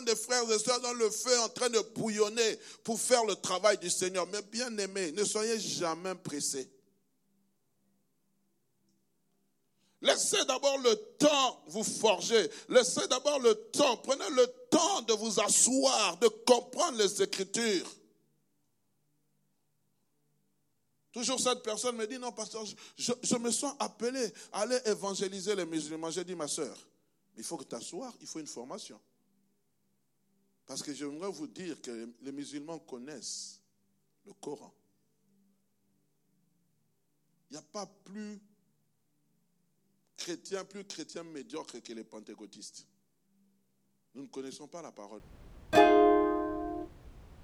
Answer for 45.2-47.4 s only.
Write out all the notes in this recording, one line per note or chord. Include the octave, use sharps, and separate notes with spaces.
D#4 F4 G#4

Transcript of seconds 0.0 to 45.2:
des frères et sœurs dans le feu en train de bouillonner pour faire le travail du Seigneur. Mais bien aimés, ne soyez jamais pressés. Laissez d'abord le temps vous forger. Laissez d'abord le temps. Prenez le temps de vous asseoir, de comprendre les Écritures. Toujours cette personne me dit, non, pasteur, je, me sens appelé à aller évangéliser les musulmans. J'ai dit, ma soeur, il faut que t'asseoir, il faut une formation. Parce que j'aimerais vous dire que les musulmans connaissent le Coran. Il n'y a pas plus chrétiens, plus chrétiens médiocres que les pentecôtistes. Nous ne connaissons pas la parole